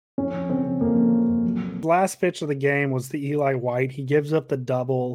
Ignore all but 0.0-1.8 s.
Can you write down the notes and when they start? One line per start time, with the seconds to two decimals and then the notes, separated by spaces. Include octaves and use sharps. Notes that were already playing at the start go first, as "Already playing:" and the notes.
0.18 F2 C#4
0.34 F2
0.50 C#3 C4
0.66 C#3
0.81 F2 A#3
0.97 C#3
1.12 C#3
1.29 F2
1.44 F#3
1.59 A#2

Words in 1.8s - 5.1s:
last pitch of the game was the Eli White. He gives up the double.